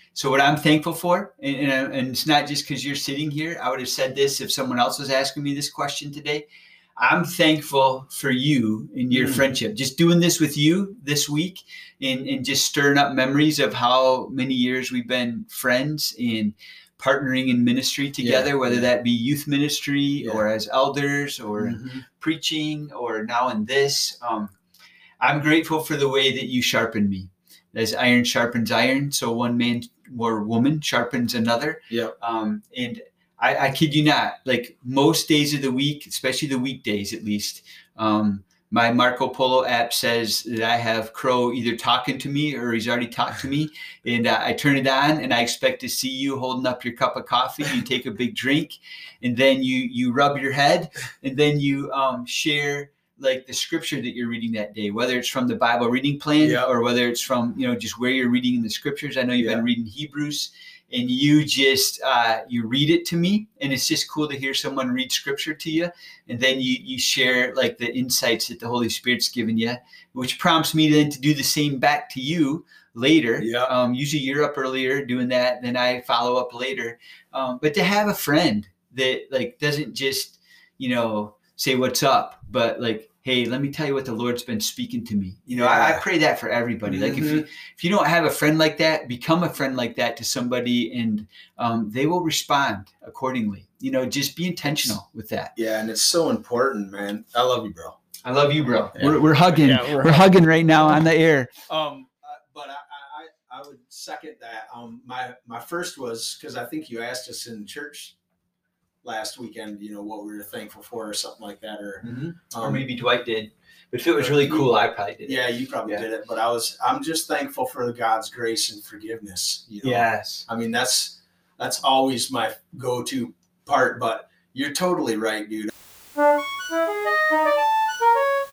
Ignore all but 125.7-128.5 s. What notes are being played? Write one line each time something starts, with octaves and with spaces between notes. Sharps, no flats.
D4
C#6
F#6
E4
G#4
D#5
D#4
D5
A5
F#6
A#4
C#5